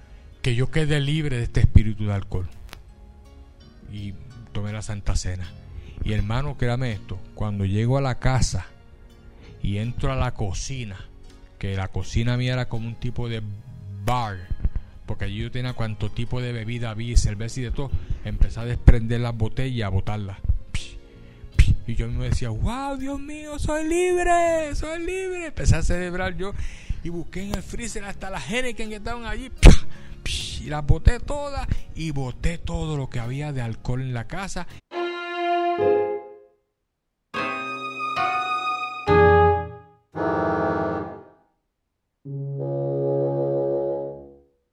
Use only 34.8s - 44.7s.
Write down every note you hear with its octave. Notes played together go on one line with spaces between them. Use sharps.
F4
G#4 C5
C3 C5 C#5 D#6
F4 F#4 F#5
F2 A#2 E3 D4 G#4
F2 G#2 C3 D#3 E3
C#3
C#2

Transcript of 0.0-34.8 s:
que yo quede libre de este espíritu de alcohol. Y tomé la Santa Cena. Y hermano, créame esto, cuando llego a la casa y entro a la cocina, que la cocina mía era como un tipo de bar, porque allí yo tenía cuanto tipo de bebida había, cerveza y de todo, empecé a desprender las botellas y a botarlas. Y yo me decía, wow, Dios mío, soy libre, soy libre. Empecé a celebrar yo y busqué en el freezer hasta las genes que estaban allí. Y las boté todas y boté todo lo que había de alcohol en la casa.